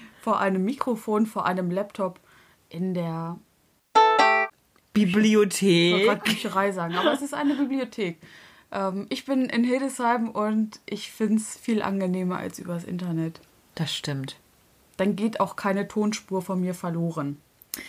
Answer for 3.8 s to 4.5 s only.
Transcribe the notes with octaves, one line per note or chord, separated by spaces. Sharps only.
E3 A4
A3 G4